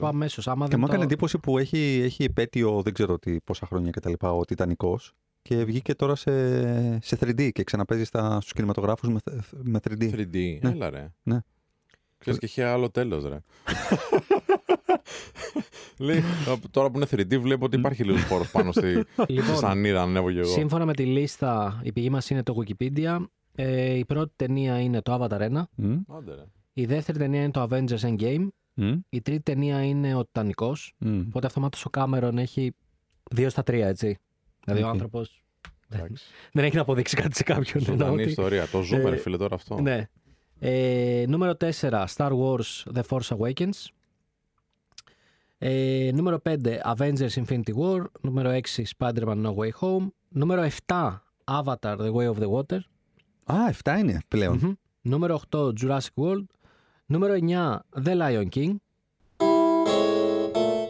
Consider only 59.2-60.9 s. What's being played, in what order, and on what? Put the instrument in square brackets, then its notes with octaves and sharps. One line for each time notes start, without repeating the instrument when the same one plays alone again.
[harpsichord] G3 [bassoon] E4
[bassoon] A2 [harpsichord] G#3 C4 C#5
[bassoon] A#2 [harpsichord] A3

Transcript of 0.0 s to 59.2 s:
πω αμέσω. Άμα Και δεν μου το... έκανε εντύπωση που έχει, έχει επέτειο δεν ξέρω τι, πόσα χρόνια κτλ. Ο Τιτανικός και βγήκε τώρα σε, σε 3D και ξαναπέζει στα, στους κινηματογράφους με, με 3D. 3D. Ναι. Έλα ρε. Ναι. Ξέρεις και είχε άλλο τέλος ρε. Λέει, τώρα που είναι 3D βλέπω ότι υπάρχει λίγο σπόρος πάνω στη, Λοιπόν, στη σανίδα, ανέβω κι εγώ. Σύμφωνα με τη λίστα, η πηγή μας είναι το Wikipedia. Ε, η πρώτη ταινία είναι το Avatar 1. Μμ, Άντε ρε. Η δεύτερη ταινία είναι το Avengers Endgame. μμ, Η τρίτη ταινία είναι ο Τιτανικός. μμ. Οπότε αυτομάτως ο Κάμερον έχει δύο στα τρία, έτσι. Δηλαδή ο Οκ. άνθρωπος Εντάξει. δεν έχει να αποδείξει κάτι σε κάποιον. εννοώ Ζωντανή ότι- ιστορία. Το ζούμε Ε, ρε φίλε τώρα αυτό. Ναι. Ε, νούμερο 4, Star Wars The Force Awakens. Ε, νούμερο 5, Avengers Infinity War. Νούμερο 6, Spider-Man No Way Home. Νούμερο 7, Avatar The Way of the Water. Α, 7 είναι πλέον. Μμμ. Νούμερο 8, Jurassic World. Νούμερο 9, The Lion King.